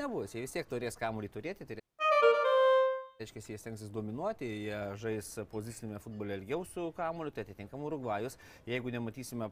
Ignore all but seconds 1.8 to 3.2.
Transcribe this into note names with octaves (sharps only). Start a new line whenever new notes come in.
D#5
D5
A#4
D5
C5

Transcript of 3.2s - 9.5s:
reiškia, jie stengsis dominuoti, jie žais pozicinėme futbole ilgiau su kamuoliu, tai atitinkamų Urugvajus. Jeigu nematysime